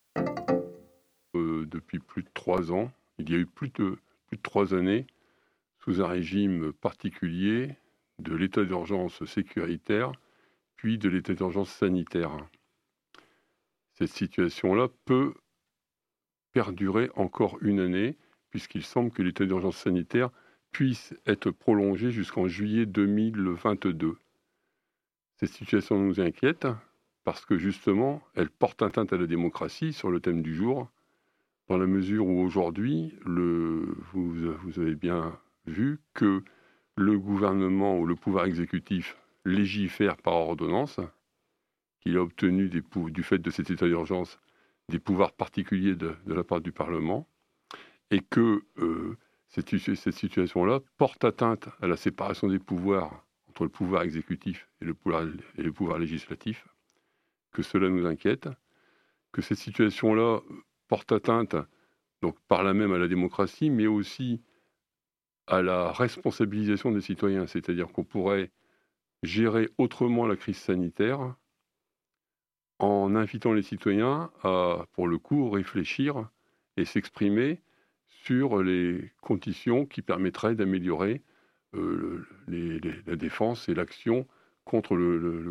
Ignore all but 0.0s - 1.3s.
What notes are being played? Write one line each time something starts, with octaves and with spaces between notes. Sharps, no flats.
D2 C3 F3
D4
F4
D3 F3 C4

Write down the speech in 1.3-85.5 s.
euh, depuis plus de trois ans, il y a eu plus de, plus de trois années, sous un régime particulier de l'état d'urgence sécuritaire, puis de l'état d'urgence sanitaire. Cette situation-là peut perdurer encore une année, puisqu'il semble que l'état d'urgence sanitaire puisse être prolongé jusqu'en juillet 2022. Cette situation nous inquiète parce que justement, elle porte atteinte à la démocratie sur le thème du jour, dans la mesure où aujourd'hui, vous, avez bien vu que le gouvernement ou le pouvoir exécutif légifère par ordonnance, il a obtenu du fait de cet état d'urgence des pouvoirs particuliers de, la part du Parlement, et que euh, cette, situation-là porte atteinte à la séparation des pouvoirs entre le pouvoir exécutif et le pouvoir législatif, que cela nous inquiète, que cette situation-là porte atteinte donc par là même à la démocratie, mais aussi à la responsabilisation des citoyens, c'est-à-dire qu'on pourrait gérer autrement la crise sanitaire en invitant les citoyens à, pour le coup, réfléchir et s'exprimer sur les conditions qui permettraient d'améliorer euh, la défense et l'action contre le,